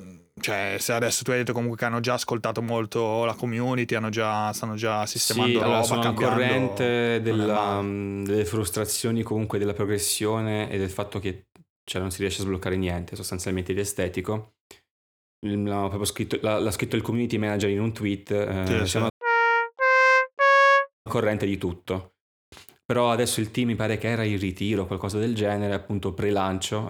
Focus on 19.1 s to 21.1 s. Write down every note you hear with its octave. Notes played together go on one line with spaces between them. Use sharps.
A#4
C5
C#5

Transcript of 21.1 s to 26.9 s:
al corrente di tutto. Però adesso il team mi pare che era in ritiro, qualcosa del genere, appunto pre-lancio,